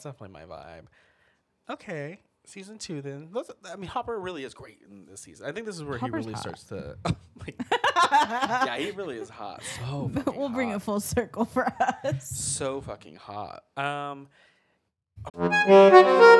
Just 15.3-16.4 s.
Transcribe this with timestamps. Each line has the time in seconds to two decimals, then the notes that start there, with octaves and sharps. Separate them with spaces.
15.36 F2
15.52 G#5
15.66 G3
15.92 F#4
16.04 C4
16.20 A#4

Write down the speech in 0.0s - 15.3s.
definitely my vibe. Okay, season two then. Those, I mean, Hopper really is great in this season. I think this is where Hopper's he really hot. starts to. yeah, he really is hot. So But we'll bring hot. it full circle for us. so fucking hot. Um, oh